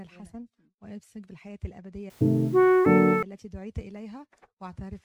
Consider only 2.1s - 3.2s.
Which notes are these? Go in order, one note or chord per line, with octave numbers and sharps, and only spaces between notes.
C3 D#3 A3
F#4
D3 F#3 A#3 A4